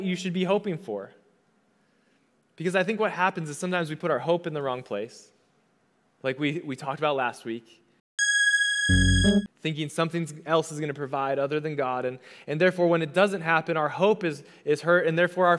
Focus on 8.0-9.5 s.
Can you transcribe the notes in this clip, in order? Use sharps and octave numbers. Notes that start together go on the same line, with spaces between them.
G#6
G1 F#2
G3 G#3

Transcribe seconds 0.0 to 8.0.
you should be hoping for. Because I think what happens is sometimes we put our hope in the wrong place, like we, we talked about last week,